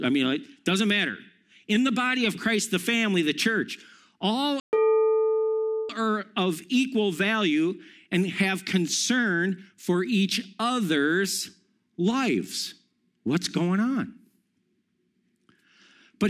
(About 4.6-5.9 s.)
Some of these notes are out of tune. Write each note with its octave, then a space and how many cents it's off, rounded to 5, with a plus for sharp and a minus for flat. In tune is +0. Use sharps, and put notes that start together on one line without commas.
A4 +0